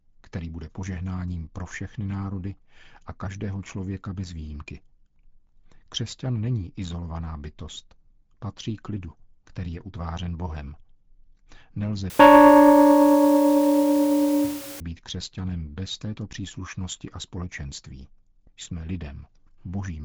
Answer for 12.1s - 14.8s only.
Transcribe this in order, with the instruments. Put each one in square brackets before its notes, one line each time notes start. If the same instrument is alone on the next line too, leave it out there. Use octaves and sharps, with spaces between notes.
[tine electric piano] D4 C#5 A#5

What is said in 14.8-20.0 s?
být křesťanem bez této příslušnosti a společenství. Jsme lidem, božím